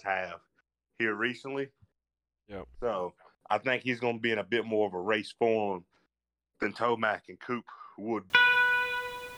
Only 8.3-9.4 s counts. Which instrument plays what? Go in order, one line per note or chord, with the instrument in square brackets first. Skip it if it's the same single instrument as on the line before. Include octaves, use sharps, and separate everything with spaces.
[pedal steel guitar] B4